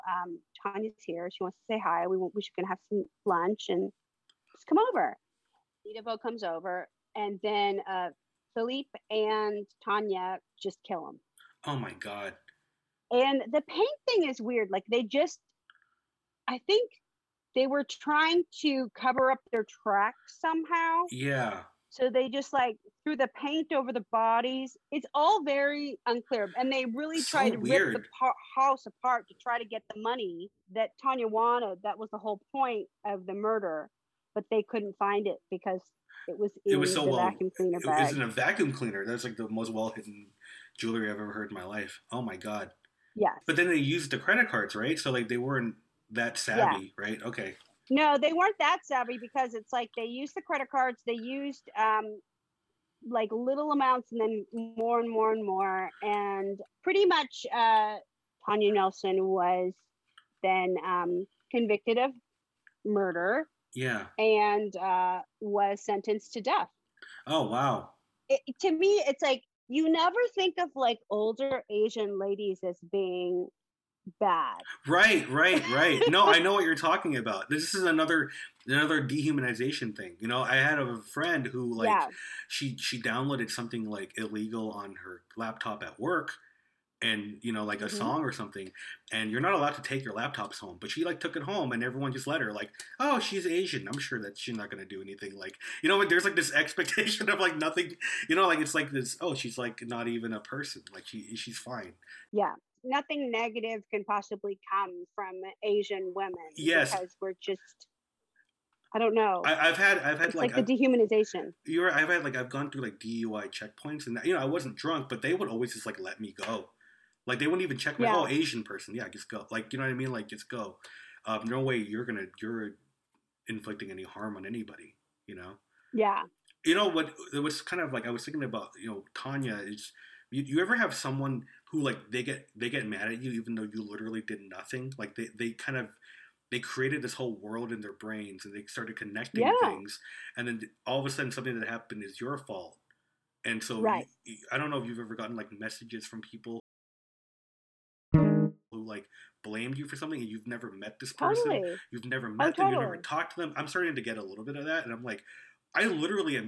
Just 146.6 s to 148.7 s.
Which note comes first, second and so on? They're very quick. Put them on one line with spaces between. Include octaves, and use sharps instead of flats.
D#3 D4 G#3